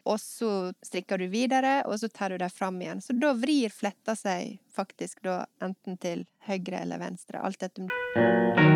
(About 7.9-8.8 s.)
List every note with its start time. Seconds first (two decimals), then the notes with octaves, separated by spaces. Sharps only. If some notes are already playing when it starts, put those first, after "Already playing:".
Already playing: B4
8.16 A#2 F#3
8.57 D#3 F#3 A#4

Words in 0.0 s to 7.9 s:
Og så strikker du videre, og så tar du dem fram igjen. Så da vrir fletta seg faktisk da enten til høyre eller venstre, alt etter om